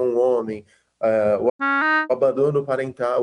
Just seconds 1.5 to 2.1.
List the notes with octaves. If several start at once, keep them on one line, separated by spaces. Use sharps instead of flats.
C#4
D#4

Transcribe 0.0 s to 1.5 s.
um homem, uh, o